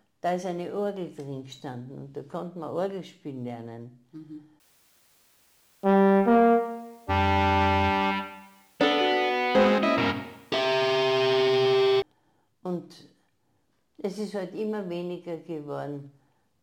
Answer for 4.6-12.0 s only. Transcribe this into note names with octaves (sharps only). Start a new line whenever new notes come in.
G3
A#3
F2 G3 D4 G4
B3 D4 A4
F#4
G#3 C4 F#4 C5 E6
A#3 C#4 E4 D#5
G#2 B2 A#4
G4 E5